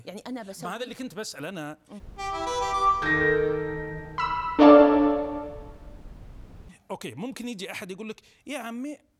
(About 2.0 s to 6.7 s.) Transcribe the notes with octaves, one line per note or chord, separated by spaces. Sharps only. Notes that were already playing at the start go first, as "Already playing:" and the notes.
G4
E4
B4
G4
D6
D#3 A4 A#4 G6 A#6
B5 E6
D4 A4 C#5 D5 F5 A5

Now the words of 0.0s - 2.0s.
يعني أنا بس ما هذا اللي كنت بسأل أنا